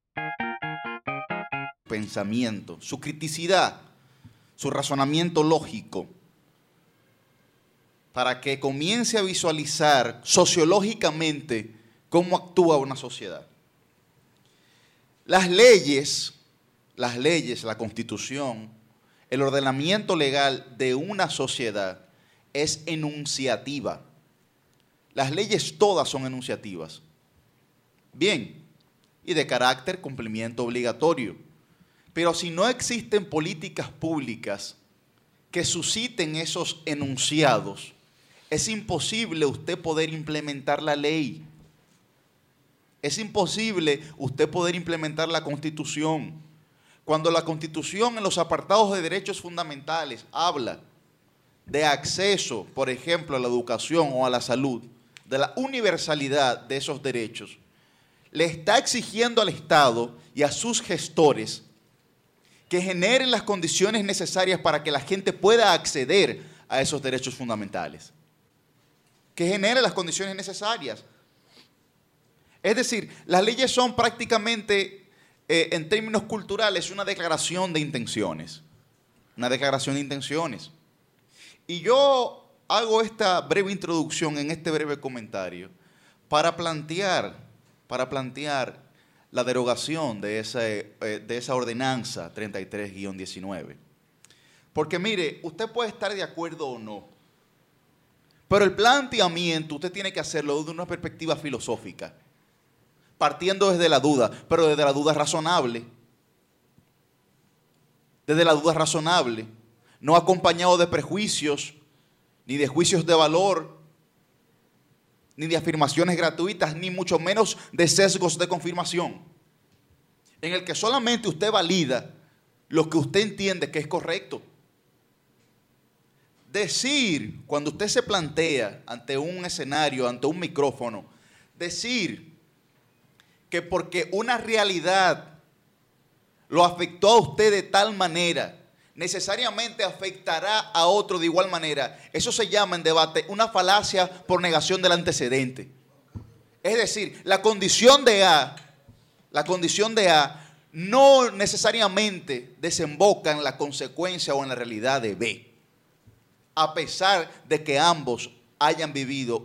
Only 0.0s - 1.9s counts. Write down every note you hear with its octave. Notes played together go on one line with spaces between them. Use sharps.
D#3 F5 G#5
A#3 F4 G5 A#5
D#3 F5 G#5
A#3 F4
C#3 D#5 G5
F3 G#3 D#4 F5 G#5
C#3 F5 G#5